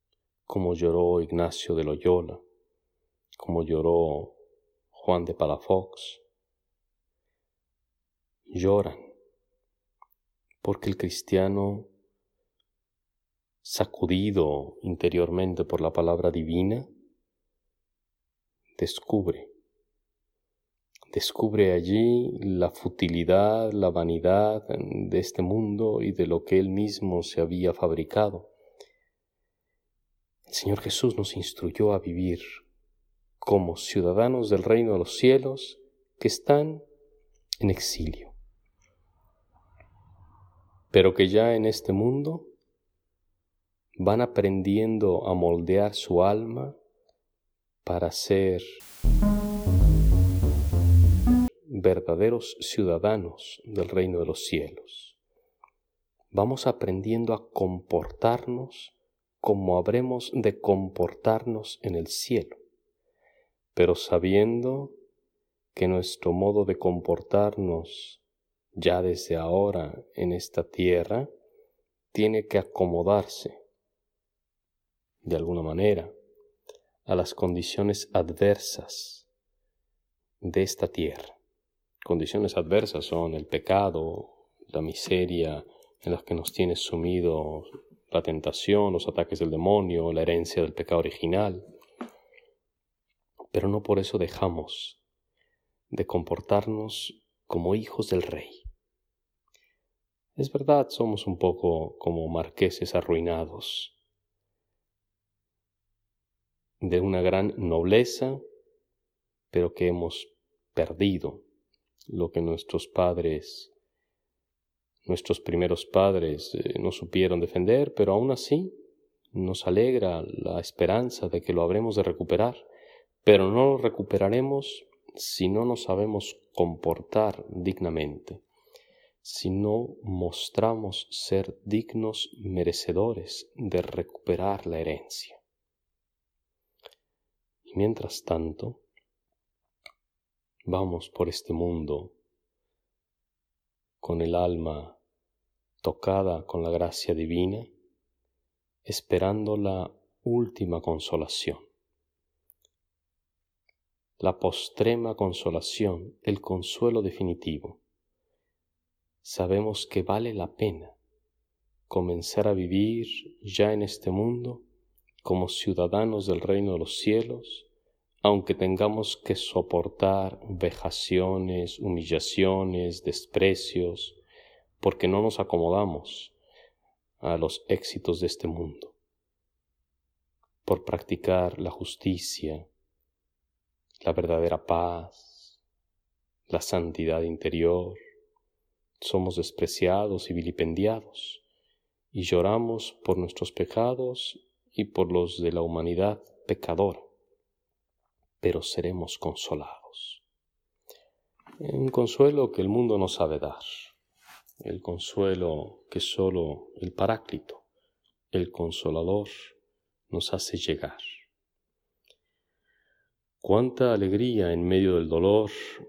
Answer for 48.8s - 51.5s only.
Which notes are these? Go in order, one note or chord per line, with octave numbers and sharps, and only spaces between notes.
D#1
G#3
F#2
G#1
F#2
D2
F2
B1
B3